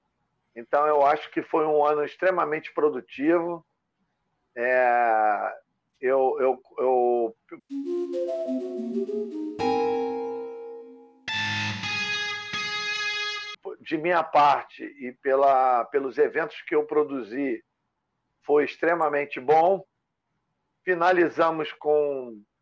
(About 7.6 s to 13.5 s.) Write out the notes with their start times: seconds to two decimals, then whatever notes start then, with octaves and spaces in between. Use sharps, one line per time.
7.70 C#4
7.85 F4
8.13 C5
8.28 E5
8.47 C4
8.60 F#4
8.77 A#3
8.94 G4
9.07 G#4
9.31 D#4
9.59 C4 E4 A#4 G#5
11.29 G#2 A5
11.84 G#4 G#5
12.54 G#4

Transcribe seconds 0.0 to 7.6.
Então eu acho que foi um ano extremamente produtivo. É, eu, eu, eu,